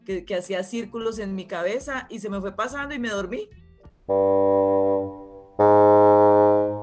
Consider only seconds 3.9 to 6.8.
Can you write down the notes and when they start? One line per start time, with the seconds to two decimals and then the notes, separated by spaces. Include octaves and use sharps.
4.09 G2
5.60 G#2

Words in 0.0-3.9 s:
que, hacía círculos en mi cabeza y se me fue pasando y me dormí.